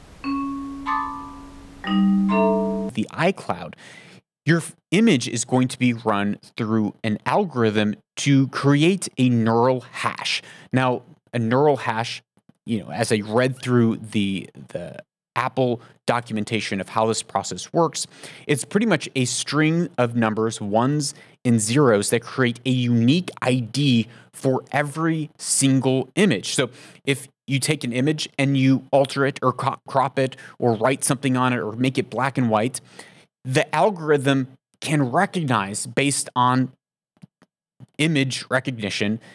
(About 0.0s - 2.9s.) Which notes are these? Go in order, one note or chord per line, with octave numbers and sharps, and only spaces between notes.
C#4
A5 B5 C6 D6 D#6 A6
G3 D#4
D4 A4 E5 A#5 C6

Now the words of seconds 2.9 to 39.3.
the iCloud, your image is going to be run through an algorithm to create a neural hash. Now, a neural hash, you know, as I read through the the Apple documentation of how this process works, it's pretty much a string of numbers, ones and zeros that create a unique ID for every single image. So if you take an image and you alter it or crop it or write something on it or make it black and white, the algorithm can recognize based on image recognition,